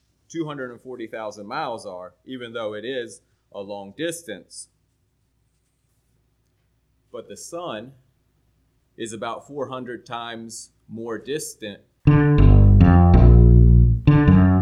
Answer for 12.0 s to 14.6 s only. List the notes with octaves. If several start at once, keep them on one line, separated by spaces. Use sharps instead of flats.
D3
G1
F2
A#1
D3
F#2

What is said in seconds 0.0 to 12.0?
240,000 miles are, even though it is a long distance. But the sun is about 400 times more distant